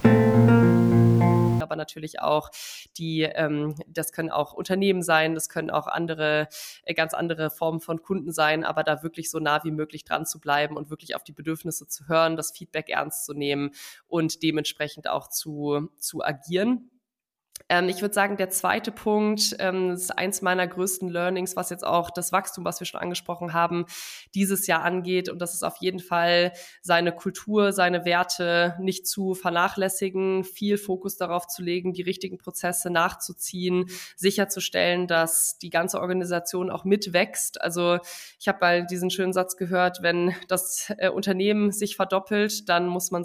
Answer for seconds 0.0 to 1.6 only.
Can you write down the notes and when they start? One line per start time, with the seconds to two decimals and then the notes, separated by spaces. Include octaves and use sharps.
0.04 A#2 A3 C4
0.34 A#2
0.48 A#3
0.63 F3
0.92 A#2
1.21 F3